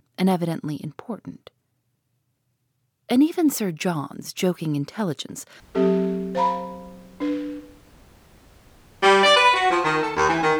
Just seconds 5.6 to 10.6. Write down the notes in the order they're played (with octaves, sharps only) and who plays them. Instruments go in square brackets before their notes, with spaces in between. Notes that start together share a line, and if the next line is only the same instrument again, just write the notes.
[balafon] F#3 C4 G4 A4
C5 F5 A#5 B5
D4 B4
[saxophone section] G3
D5
B4
F#4
F3
D#3
A4
D#2
E3
D#3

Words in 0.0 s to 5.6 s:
and evidently important. And even Sir John's joking intelligence